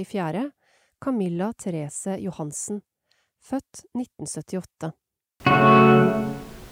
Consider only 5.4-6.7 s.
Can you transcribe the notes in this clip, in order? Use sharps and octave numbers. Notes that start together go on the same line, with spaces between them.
C#3 F#3 A3 F#4